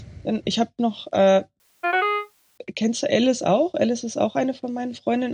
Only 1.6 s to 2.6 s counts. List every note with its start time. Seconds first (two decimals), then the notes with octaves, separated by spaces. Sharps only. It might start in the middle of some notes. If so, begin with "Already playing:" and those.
1.84 F4
1.92 F#4
2.01 G#4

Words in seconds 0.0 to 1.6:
Ich habe noch, äh,